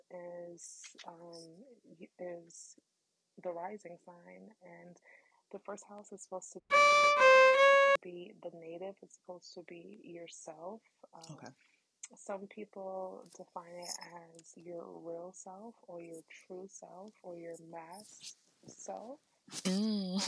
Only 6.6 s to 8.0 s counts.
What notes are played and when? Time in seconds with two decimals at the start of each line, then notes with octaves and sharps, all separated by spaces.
6.73 D5
7.18 C5
7.57 C#5